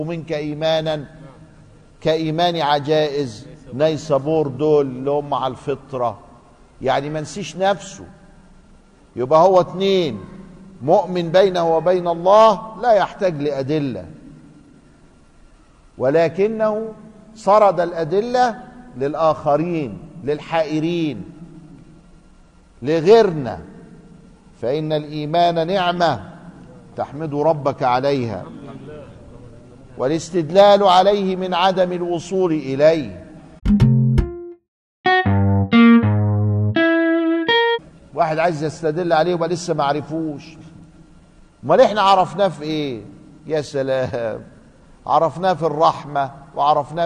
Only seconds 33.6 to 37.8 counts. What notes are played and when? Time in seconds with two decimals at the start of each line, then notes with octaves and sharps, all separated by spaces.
33.65 G#3 C4
33.80 C3 A3
34.18 F4
35.06 F#4
35.26 G2
35.73 A#3
36.03 G#2
36.76 E4
37.49 A#4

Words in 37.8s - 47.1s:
واحد عايز يستدل عليه وما لسه ما عرفوش. أمال إحنا عرفناه في إيه؟ يا سلام. عرفناه في الرحمة وعرفناه